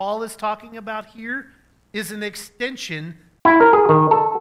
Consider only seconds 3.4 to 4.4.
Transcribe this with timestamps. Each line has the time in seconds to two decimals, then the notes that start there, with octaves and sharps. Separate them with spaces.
3.45 E4
3.60 A#4
3.73 G#4
3.89 D#3
4.11 A4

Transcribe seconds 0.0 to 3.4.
Paul is talking about here is an extension